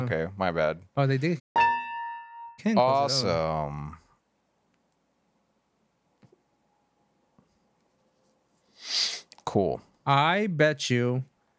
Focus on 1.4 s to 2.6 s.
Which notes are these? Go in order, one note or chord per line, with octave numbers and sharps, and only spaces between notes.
A#5 A6 E7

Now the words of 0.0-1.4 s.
Okay, my bad. Oh, they did.